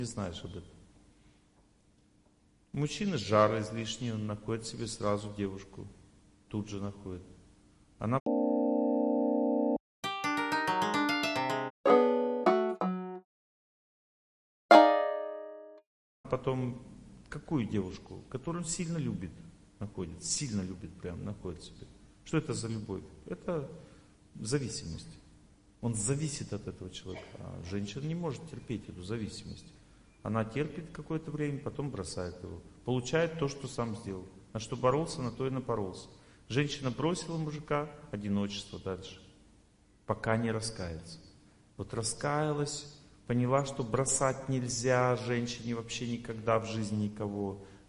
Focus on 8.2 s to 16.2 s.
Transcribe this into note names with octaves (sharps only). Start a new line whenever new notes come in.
A#3 C4 D4
G4
D4
A#4
D#4
F#3
G#3
D4
F5
E5
C3
G#3
B3 D4 G#4 C#5
A3 F#4
F#3
D#4 F#4 G#4 D5 F5